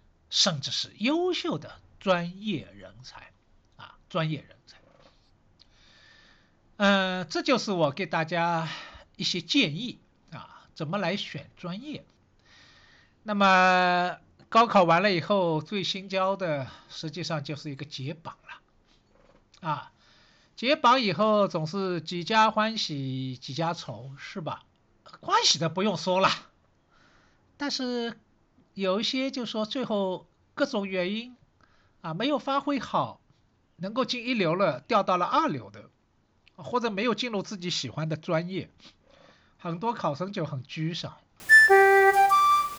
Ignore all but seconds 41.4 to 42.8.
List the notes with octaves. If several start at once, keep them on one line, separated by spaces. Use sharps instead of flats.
A6
G4
G5
D6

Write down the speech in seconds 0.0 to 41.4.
甚至是优秀的。专业人才啊，专业人才，嗯，这就是我给大家一些建议啊，怎么来选专业。那么高考完了以后，最新交的实际上就是一个解榜了啊，解榜以后总是几家欢喜几家愁，是吧？欢喜的不用说了，但是有一些就说最后各种原因。啊，没有发挥好，能够进一流了，掉到了二流的，或者没有进入自己喜欢的专业，很多考生就很沮丧。